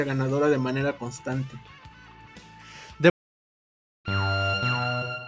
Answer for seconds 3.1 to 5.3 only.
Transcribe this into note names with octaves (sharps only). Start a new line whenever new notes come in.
G2 F6
B2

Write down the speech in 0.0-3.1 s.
ganadora de manera constante. De